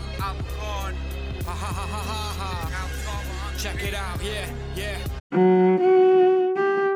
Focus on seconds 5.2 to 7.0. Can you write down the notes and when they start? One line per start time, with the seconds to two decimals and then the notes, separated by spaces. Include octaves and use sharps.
5.32 F#3
5.81 F#4
6.56 G4